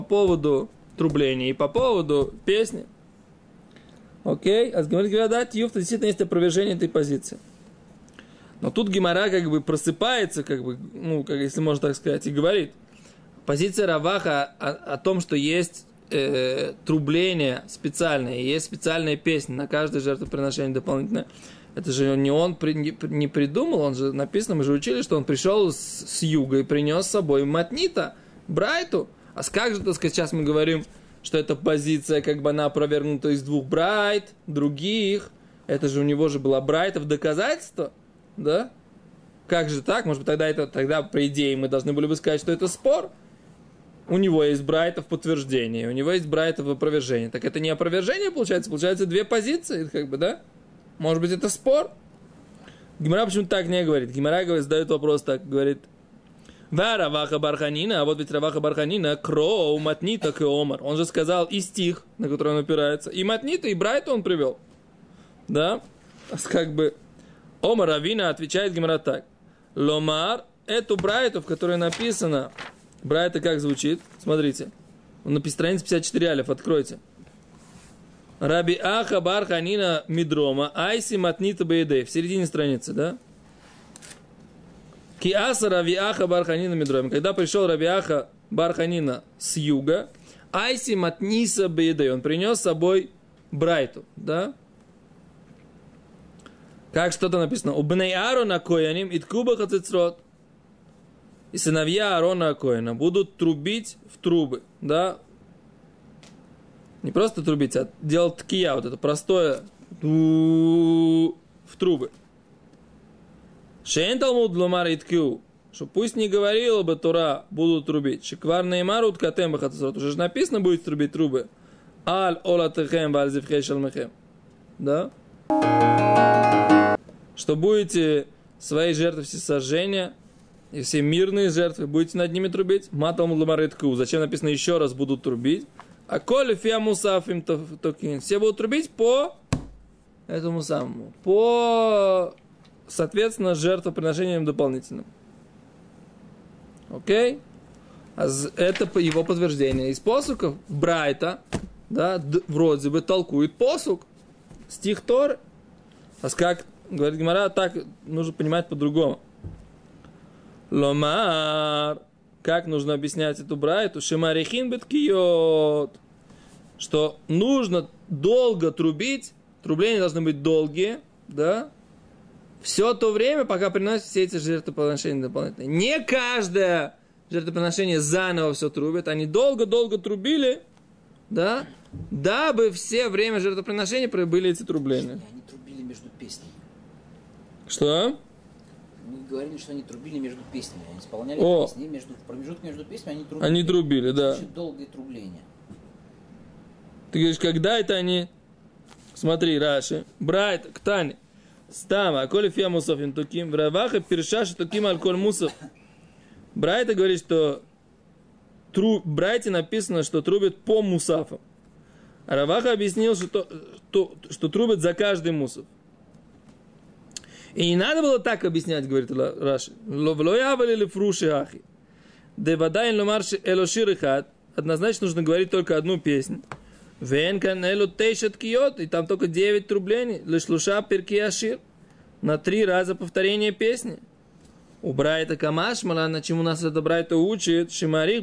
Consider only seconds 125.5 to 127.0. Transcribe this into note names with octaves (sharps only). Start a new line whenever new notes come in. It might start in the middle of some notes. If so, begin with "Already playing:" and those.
Already playing: C#4 D#4
A#2 G#4
A#2
G#3
A#3 F#4
A#3
G#4
G#2
G#2 F#4